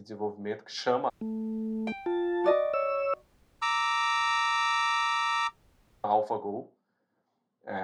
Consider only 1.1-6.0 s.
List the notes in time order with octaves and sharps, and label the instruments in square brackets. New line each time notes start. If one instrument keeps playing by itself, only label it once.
[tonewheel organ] A3
[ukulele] G5
[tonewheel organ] F4 A5
[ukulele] F#4 D5 D#5
[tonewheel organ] C#5 E6
[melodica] A#5 D6 E6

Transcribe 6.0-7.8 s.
AlphaGo. É,